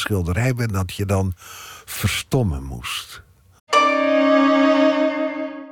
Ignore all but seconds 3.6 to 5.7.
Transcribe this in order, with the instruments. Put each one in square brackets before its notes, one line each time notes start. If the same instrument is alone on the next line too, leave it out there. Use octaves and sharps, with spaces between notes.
[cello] C#4 D#4 [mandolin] D5 D6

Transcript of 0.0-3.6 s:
schilderij bent, dat je dan verstommen moest.